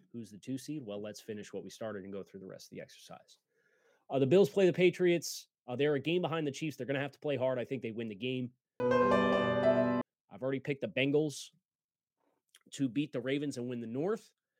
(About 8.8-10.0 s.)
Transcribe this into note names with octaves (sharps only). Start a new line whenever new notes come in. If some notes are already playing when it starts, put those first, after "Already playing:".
Already playing: B2 B4
C5
G3
D5
B2 D5
B2 E5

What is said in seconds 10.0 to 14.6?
I've already picked the Bengals to beat the Ravens and win the North.